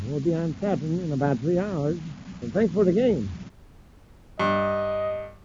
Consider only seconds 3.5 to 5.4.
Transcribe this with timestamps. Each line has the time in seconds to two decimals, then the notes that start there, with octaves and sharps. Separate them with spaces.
4.40 G2 D#5